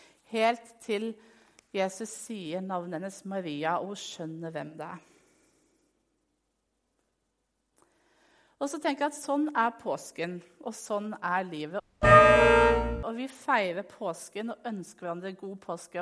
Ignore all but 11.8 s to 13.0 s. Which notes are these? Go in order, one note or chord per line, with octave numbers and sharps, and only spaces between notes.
A#1 B2 A3 D5 D#5
A#4